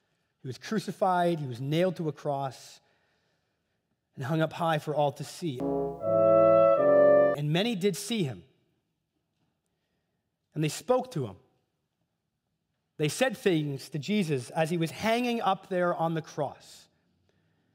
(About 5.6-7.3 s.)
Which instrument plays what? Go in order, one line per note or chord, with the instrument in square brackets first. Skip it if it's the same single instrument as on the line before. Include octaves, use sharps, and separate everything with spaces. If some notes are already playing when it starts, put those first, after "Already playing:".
Already playing: [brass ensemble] C#2 C#3 E3
G#2 E3 C#5 E5
C#2 C#3 F#3 B4 D5